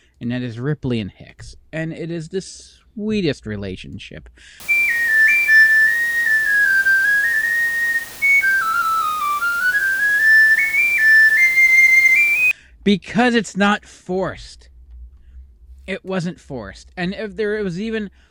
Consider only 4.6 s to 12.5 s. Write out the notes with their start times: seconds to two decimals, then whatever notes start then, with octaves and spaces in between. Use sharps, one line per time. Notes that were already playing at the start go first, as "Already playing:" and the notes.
4.69 D7
4.89 A#6
5.08 A6
5.28 D7
5.48 A6
5.67 A6
5.87 A#6
6.26 A6
6.46 G#6
6.65 G6
6.85 G6
7.05 G#6
7.24 A#6
7.34 A6
7.43 A#6
8.22 C#7
8.42 G6
8.62 E6
8.74 F6
8.81 E6
9.02 D#6
9.21 D6
9.41 F6
9.60 F#6
9.73 G#6
9.80 G6
9.99 G#6
10.19 A6
10.58 C#7
10.73 C#7
10.78 D7
10.98 A6
11.37 C7
12.16 D7
12.36 D#7